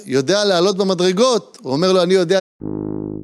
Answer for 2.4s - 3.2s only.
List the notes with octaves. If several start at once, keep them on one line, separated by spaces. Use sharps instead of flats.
G#1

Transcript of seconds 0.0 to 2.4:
יודע לעלות במדרגות, הוא אומר לו, אני יודע